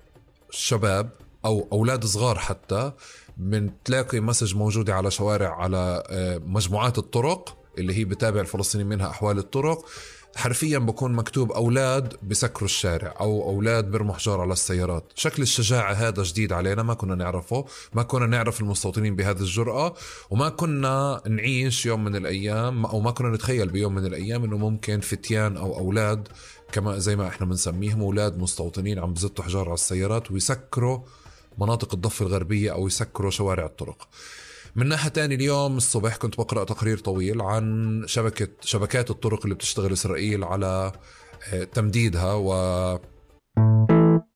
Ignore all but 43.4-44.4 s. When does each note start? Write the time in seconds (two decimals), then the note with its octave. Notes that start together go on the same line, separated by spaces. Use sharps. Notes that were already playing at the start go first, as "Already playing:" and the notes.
43.57 A2
43.89 E3 A3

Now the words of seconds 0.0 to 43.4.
شباب أو أولاد صغار حتى. من تلاقي مسج موجودة على شوارع على آه، مجموعات الطرق اللي هي بتابع الفلسطينيين منها أحوال الطرق. حرفيا بكون مكتوب أولاد بسكروا الشارع أو أولاد برموا حجار على السيارات شكل الشجاعة هذا جديد علينا ما كنا نعرفه ما كنا نعرف المستوطنين بهذه الجرأة وما كنا نعيش يوم من الأيام أو ما كنا نتخيل بيوم من الأيام أنه ممكن فتيان أو أولاد كما زي ما إحنا بنسميهم أولاد مستوطنين عم بزتوا حجار على السيارات ويسكروا مناطق الضفة الغربية أو يسكروا شوارع الطرق. من ناحية تاني اليوم الصبح كنت بقرأ تقرير طويل عن شبكة شبكات الطرق اللي بتشتغل إسرائيل على آه، تمديدها و